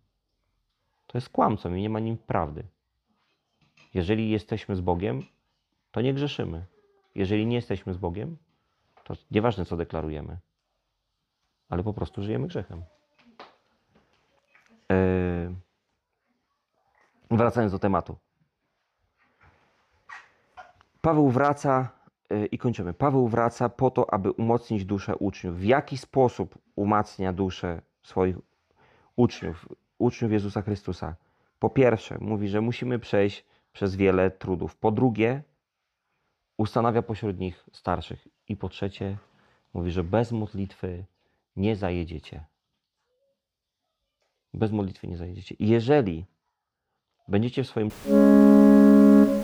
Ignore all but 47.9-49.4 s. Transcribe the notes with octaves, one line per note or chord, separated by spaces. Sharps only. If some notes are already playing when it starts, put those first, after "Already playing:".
G#3 C#4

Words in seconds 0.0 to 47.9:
To jest kłamcą i nie ma nim prawdy. Jeżeli jesteśmy z Bogiem, to nie grzeszymy. Jeżeli nie jesteśmy z Bogiem, to nieważne co deklarujemy, ale po prostu żyjemy grzechem. Yy, Wracając do tematu. Paweł wraca i kończymy. Paweł wraca po to, aby umocnić duszę uczniów. W jaki sposób umacnia duszę swoich uczniów, uczniów Jezusa Chrystusa? Po pierwsze, mówi, że musimy przejść przez wiele trudów. Po drugie, ustanawia pośród nich starszych. I po trzecie, mówi, że bez modlitwy nie zajedziecie. Bez modlitwy nie zajedziecie. Jeżeli będziecie w swoim